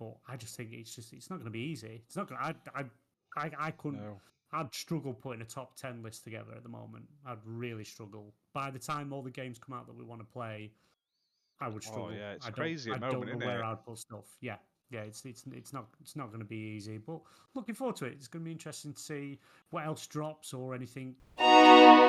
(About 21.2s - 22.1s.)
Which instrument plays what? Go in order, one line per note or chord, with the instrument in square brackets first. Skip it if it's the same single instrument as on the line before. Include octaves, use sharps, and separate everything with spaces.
[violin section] B3 D#4 F#4 A#5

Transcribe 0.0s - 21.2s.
But I just think it's just it's not going to be easy. It's not going. I I I I couldn't. No. I'd struggle putting a top ten list together at the moment. I'd really struggle. By the time all the games come out that we want to play, I would struggle. Oh, struggle. yeah, it's I don't- crazy at I the don't moment, know where it? I'd put stuff. Yeah, yeah. It's it's it's not it's not going to be easy. But looking forward to it. It's going to be interesting to see what else drops or anything.